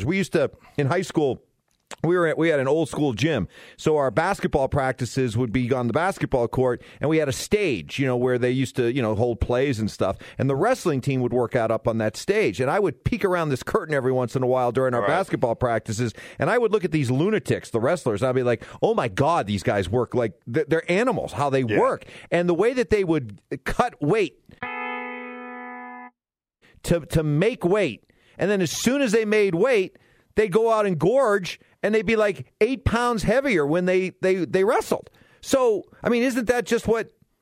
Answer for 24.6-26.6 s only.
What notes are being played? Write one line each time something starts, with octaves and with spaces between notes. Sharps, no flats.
B3 G#4 A4